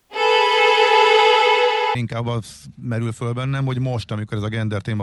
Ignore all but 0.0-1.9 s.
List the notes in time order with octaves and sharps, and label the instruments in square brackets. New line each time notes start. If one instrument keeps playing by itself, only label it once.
[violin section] G#4 A4 B4